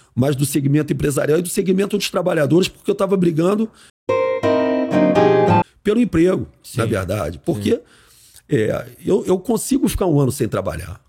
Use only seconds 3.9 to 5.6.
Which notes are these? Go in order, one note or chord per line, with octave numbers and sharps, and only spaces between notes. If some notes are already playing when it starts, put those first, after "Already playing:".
A#4 C5
C4 D#4 E4 A#4
D3 F#3 A#3 C4 D4 D#4
B2 F3 D#4 G4 G#4 G#5
E2 A2 F3 G3 A5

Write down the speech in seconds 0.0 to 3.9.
mas do segmento empresarial e do segmento dos trabalhadores, porque eu estava brigando